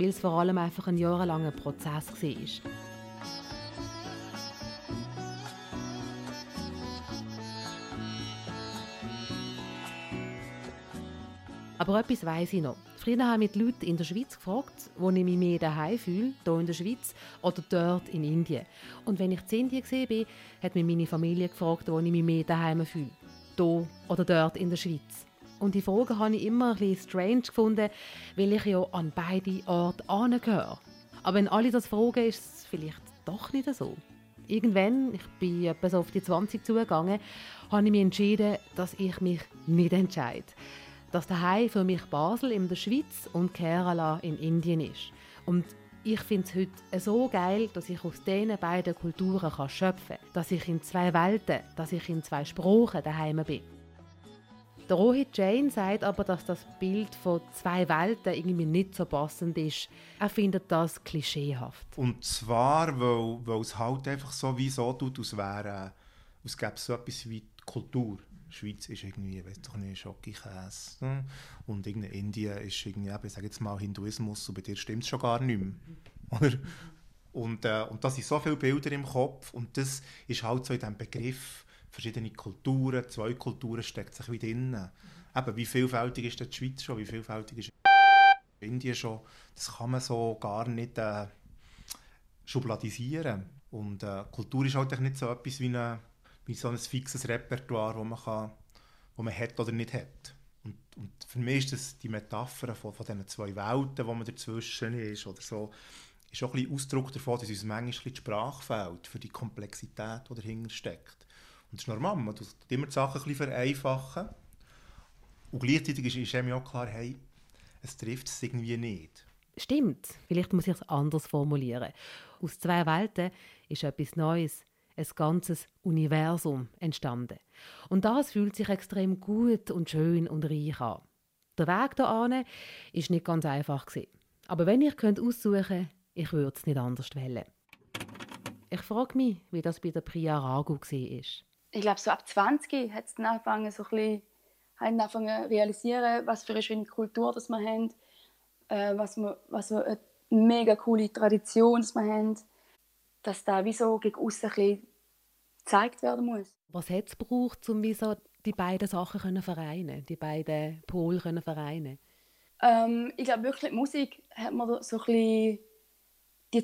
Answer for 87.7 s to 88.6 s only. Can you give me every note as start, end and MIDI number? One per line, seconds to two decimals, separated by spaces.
87.85 88.32 79